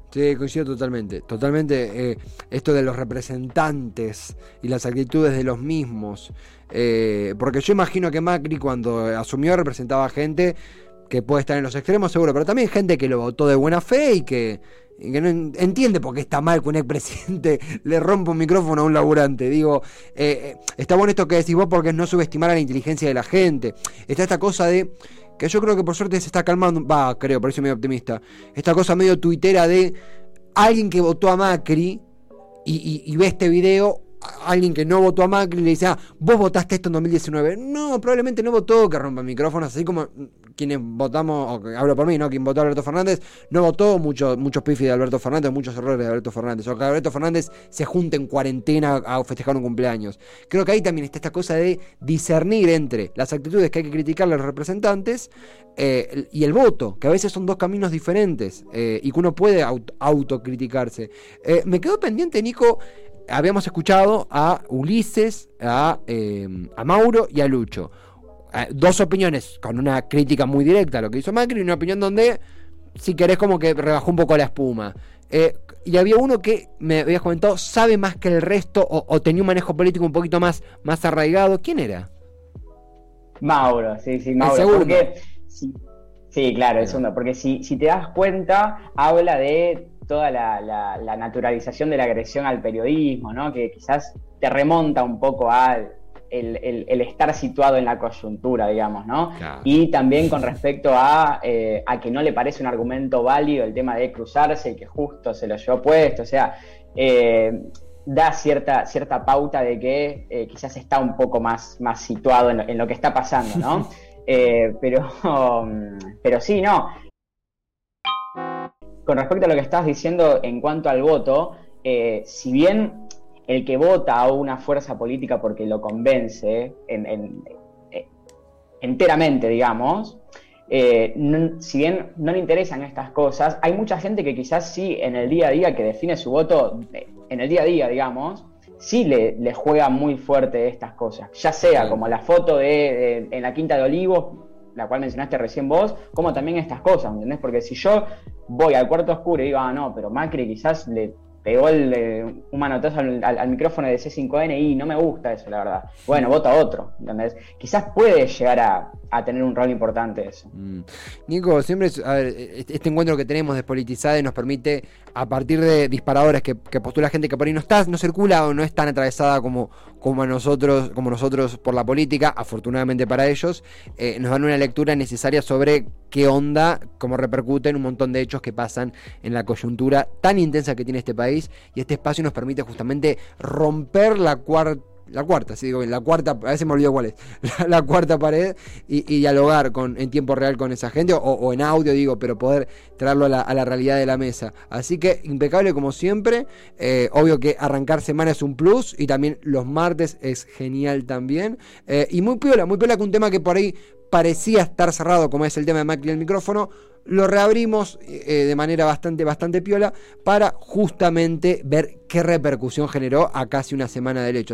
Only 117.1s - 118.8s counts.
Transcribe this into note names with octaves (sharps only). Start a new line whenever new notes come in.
G5 C6 D#6
E3 C4 F#4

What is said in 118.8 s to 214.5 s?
Con respecto a lo que estás diciendo en cuanto al voto, eh, si bien el que vota a una fuerza política porque lo convence eh, enteramente, digamos, eh, si bien no le interesan estas cosas, hay mucha gente que quizás sí en el día a día, que define su voto en el día a día, digamos, sí le, juega muy fuerte estas cosas, ya sea como la foto de, en la Quinta de Olivos, la cual mencionaste recién vos, como también estas cosas, ¿entendés? Porque si yo voy al cuarto oscuro y digo, ah, no, pero Macri quizás le pegó el, un manotazo al, micrófono de C5N y no me gusta eso, la verdad. Bueno, vota otro, ¿entendés? Quizás puede llegar a, tener un rol importante eso. Mm. Nico, siempre, a ver, este encuentro que tenemos despolitizado nos permite, a partir de disparadores que, postula gente que por ahí no está, no circula o no es tan atravesada como, como nosotros, como nosotros por la política, afortunadamente para ellos, eh, nos dan una lectura necesaria sobre qué onda, cómo repercuten un montón de hechos que pasan en la coyuntura tan intensa que tiene este país. Y este espacio nos permite justamente romper la cuarta la cuarta, sí, digo, la cuarta, a veces me olvido cuál es, la, cuarta pared y, dialogar con, en tiempo real con esa gente, o, en audio, digo, pero poder traerlo a la, realidad de la mesa. Así que impecable como siempre, eh, obvio que arrancar semana es un plus y también los martes es genial también. Eh, y muy piola, muy piola que un tema que por ahí parecía estar cerrado, como es el tema de Macri el micrófono, lo reabrimos eh, de manera bastante, bastante piola para justamente ver qué repercusión generó a casi una semana del hecho.